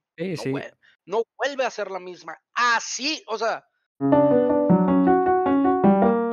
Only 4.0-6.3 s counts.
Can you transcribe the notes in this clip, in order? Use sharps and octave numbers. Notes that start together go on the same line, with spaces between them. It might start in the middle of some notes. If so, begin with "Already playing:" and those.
Already playing: C#3
D4
B3
D4
F#3
C#4
F#4
F#4
C#4
F#4
G3
A#3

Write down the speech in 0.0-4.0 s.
Sí, No, sí. vuel- no vuelve a ser la misma. Así, o sea,